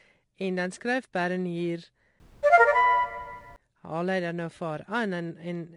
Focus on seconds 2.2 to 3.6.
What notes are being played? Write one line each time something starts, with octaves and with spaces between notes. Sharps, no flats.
D5
F5
A#4
D5
B5